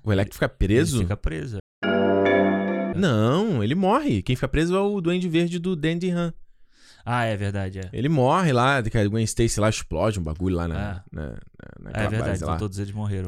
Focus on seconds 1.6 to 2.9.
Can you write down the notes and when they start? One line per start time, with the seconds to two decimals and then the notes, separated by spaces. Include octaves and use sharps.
1.83 G2 G3 A#3 F4 G#4
2.25 G3 C4 F4 C5
2.68 G3 C4 F4 C5